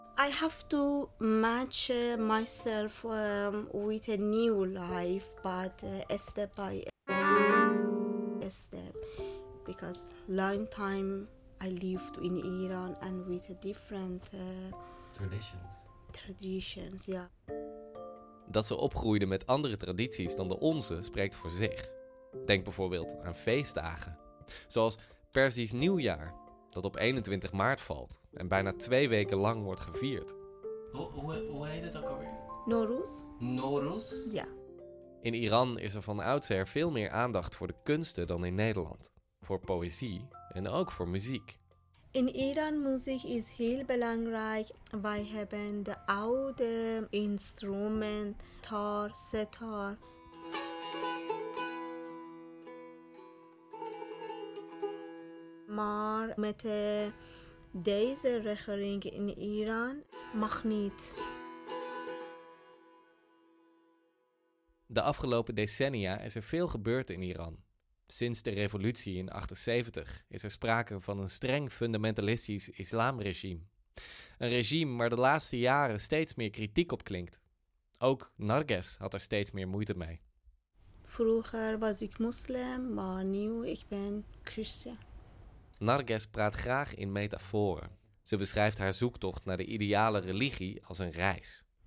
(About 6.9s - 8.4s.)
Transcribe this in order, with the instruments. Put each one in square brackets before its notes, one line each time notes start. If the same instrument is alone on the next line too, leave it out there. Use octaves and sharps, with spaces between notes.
[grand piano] G3 [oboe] C#4
[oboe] D4
[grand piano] G#3
[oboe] C#4
[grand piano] A#3 [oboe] D4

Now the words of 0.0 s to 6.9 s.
I have to match uh, myself um, with a new life, but uh, step by